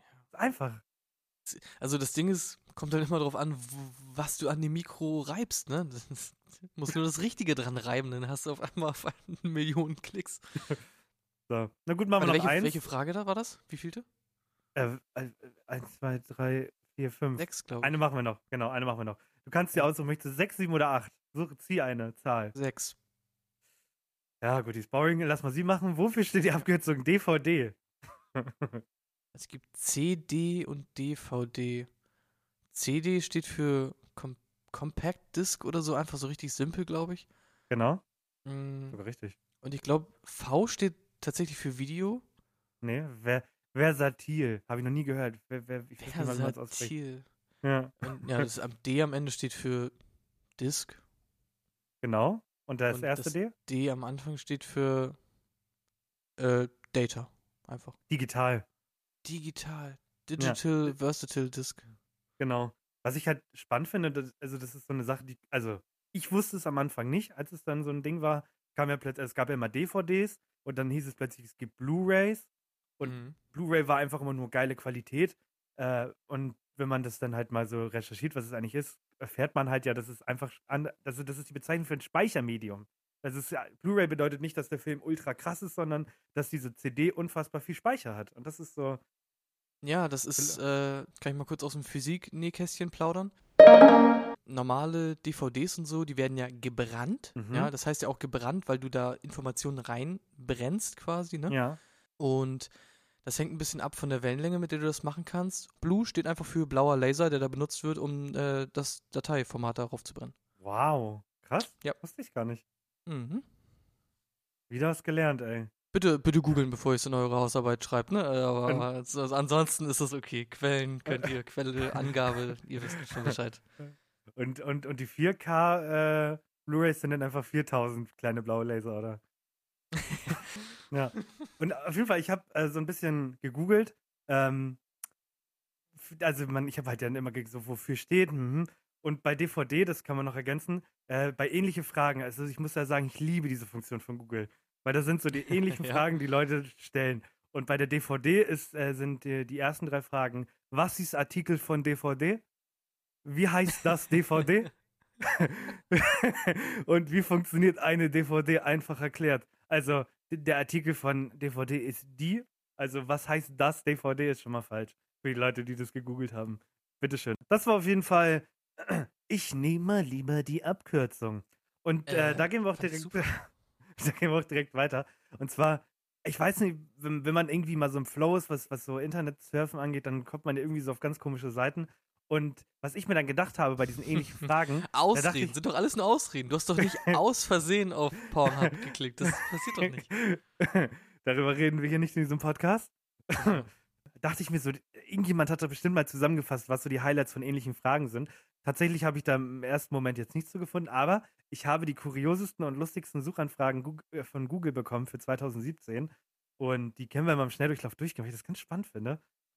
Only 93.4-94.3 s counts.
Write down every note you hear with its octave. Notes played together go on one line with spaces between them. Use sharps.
D#5
A#3
D#5
C#4
A#3